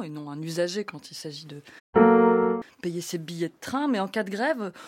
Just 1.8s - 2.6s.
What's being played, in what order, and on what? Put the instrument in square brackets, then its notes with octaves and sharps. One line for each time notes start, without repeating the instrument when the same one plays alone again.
[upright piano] F#3 A4 A#4 [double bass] A#3